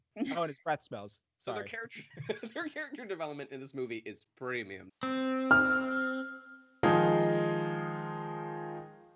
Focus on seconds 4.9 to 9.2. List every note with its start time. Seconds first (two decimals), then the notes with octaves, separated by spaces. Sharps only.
5.03 C4
5.51 F6
6.83 D#3 F3 G#3 D#4 F4 G#4